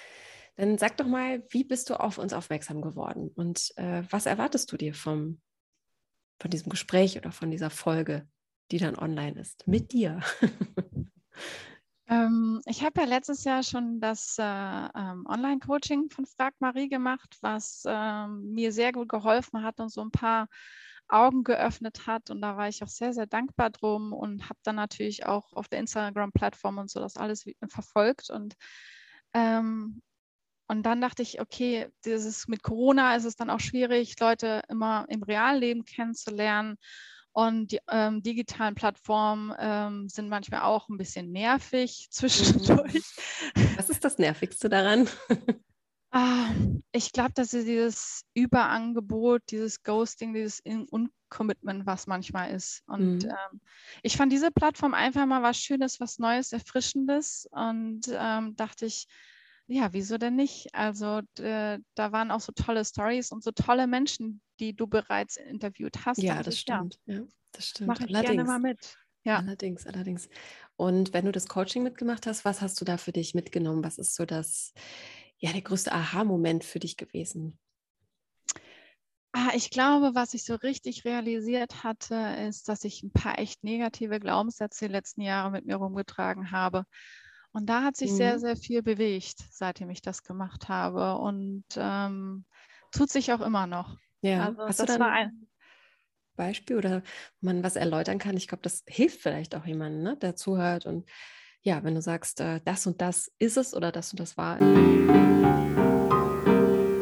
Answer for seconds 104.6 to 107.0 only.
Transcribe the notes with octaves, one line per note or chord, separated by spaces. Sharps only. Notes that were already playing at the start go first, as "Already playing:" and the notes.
Already playing: D3 G3
F2
D3
G3
D2
C3 G3 A#3
D2 C6 D#6
C3 G3 A#3